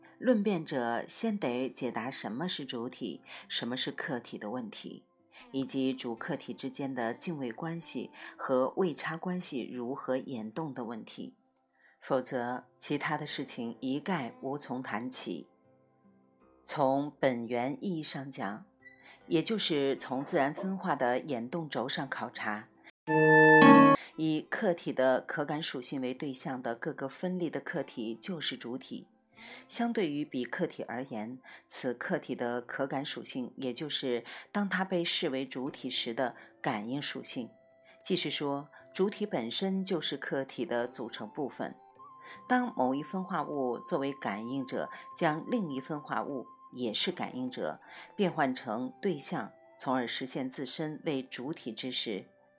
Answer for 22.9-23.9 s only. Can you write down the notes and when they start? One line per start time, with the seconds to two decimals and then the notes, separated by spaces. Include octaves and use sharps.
23.09 D#3 A5
23.61 C#4